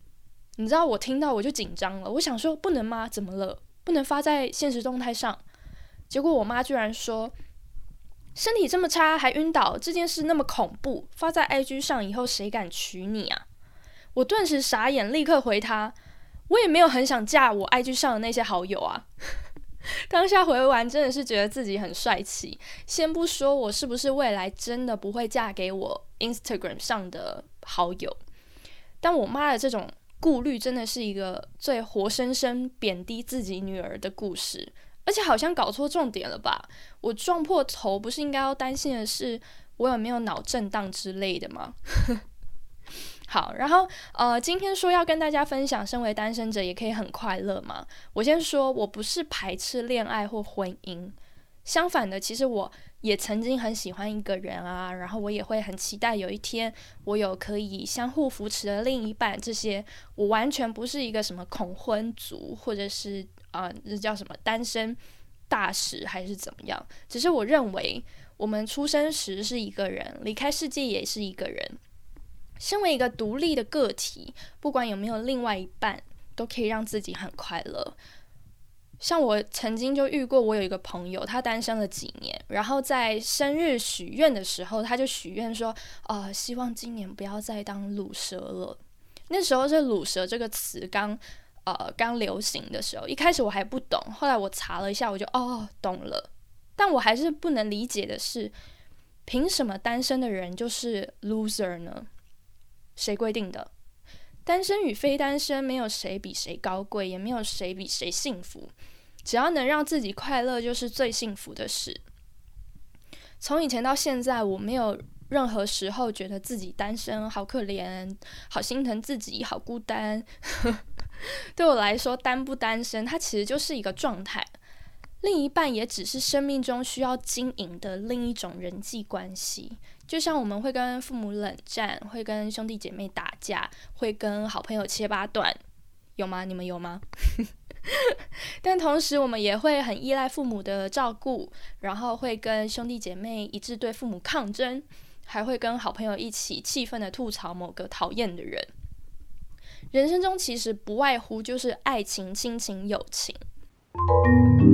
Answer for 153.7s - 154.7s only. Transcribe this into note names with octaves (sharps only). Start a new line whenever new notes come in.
F2 C6
A#4 B4 D5 G#5 B5 C6
A2 B3 A#6
D3
F#3 A#3 C#4 D#4 G4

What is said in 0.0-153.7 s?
你知道我听到我就紧张了，我想说不能吗？怎么了？不能发在现实动态上？结果我妈居然说 身体这么差还晕倒，这件事那么恐怖，发在 IG 上以后谁敢娶你啊？我顿时傻眼，立刻回他，我也没有很想嫁我 IG 上的那些好友啊。当下回完，真的是觉得自己很帅气。先不说我是不是未来真的不会嫁给我 Instagram 上的好友，但我妈的这种顾虑，真的是一个最活生生贬低自己女儿的故事。而且好像搞错重点了吧？我撞破头，不是应该要担心的是我有没有脑震荡之类的吗？好，然后呃，今天说要跟大家分享，身为单身者也可以很快乐嘛。我先说，我不是排斥恋爱或婚姻，相反的，其实我也曾经很喜欢一个人啊，然后我也会很期待有一天我有可以相互扶持的另一半。这些我完全不是一个什么恐婚族，或者是啊，这叫什么单身大使还是怎么样？只是我认为，我们出生时是一个人，离开世界也是一个人。身为一个独立的个体，不管有没有另外一半，都可以让自己很快乐。像我曾经就遇过，我有一个朋友，他单身了几年，然后在生日许愿的时候，他就许愿说：“啊，希望今年不要再当卤蛇了。”那时候是“卤蛇”这个词刚呃刚流行的时候，一开始我还不懂，后来我查了一下，我就哦懂了，但我还是不能理解的是，凭什么单身的人就是 loser 呢？谁规定的？单身与非单身，没有谁比谁高贵，也没有谁比谁幸福。只要能让自己快乐，就是最幸福的事。从以前到现在，我没有任何时候觉得自己单身好可怜，好心疼自己，好孤单。对我来说，单不单身，它其实就是一个状态。另一半也只是生命中需要经营的另一种人际关系，就像我们会跟父母冷战，会跟兄弟姐妹打架，会跟好朋友切八段，有吗？你们有吗？但同时，我们也会很依赖父母的照顾，然后会跟兄弟姐妹一致对父母抗争，还会跟好朋友一起气愤的吐槽某个讨厌的人。人生中其实不外乎就是爱情、亲情、友情。